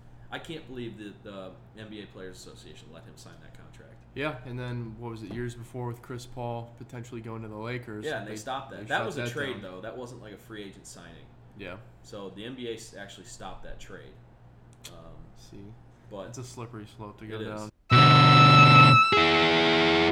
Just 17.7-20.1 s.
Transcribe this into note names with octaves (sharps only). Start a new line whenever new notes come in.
B2 D3 E6
E4 G#4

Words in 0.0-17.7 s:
I can't believe that the NBA Players Association let him sign that contract. Yeah, and then what was it years before with Chris Paul potentially going to the Lakers? Yeah, and they, stopped that. they That was a trade, down. though. That wasn't like a free agent signing. Yeah. So the NBA actually stopped that trade. Um, See, but it's a slippery slope to go down.